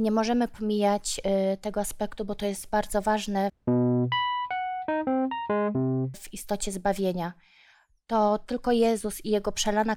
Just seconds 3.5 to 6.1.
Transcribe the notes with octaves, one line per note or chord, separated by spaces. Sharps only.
B2
B5
F#5
D#4
C4
A#5
G#3
C3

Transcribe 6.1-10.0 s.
w istocie zbawienia. To tylko Jezus i Jego przelana